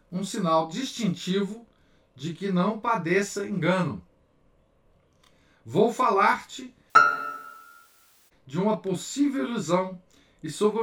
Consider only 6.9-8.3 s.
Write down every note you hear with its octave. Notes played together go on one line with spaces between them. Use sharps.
E6 F6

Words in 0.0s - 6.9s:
um sinal distintivo de que não padeça engano. Vou falar-te